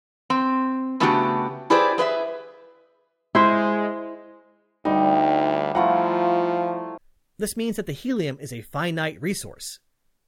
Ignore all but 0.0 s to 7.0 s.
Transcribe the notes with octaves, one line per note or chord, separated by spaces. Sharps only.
C4
C#3 A3 B3 D4 F#4 G4
E4 G4 G#4 B4 C5 D5
G#4 B4 D5 E5
G#3 E4 C5 E5
D2 G3 D#4
F3 A3 E4 F4 F#5 A#5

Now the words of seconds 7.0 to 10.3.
This means that the helium is a finite resource.